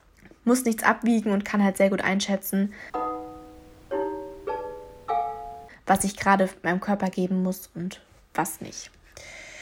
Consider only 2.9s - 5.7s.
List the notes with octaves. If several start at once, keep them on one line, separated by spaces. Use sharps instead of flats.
D#4 B4 D#5 F#5 B5 D#6
D#4 E4 G4 C#5
G#4 B4 D5 A5
A4 F5 G5 G#5 D6 E6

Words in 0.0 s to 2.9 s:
muss nichts abwiegen und kann halt sehr gut einschätzen,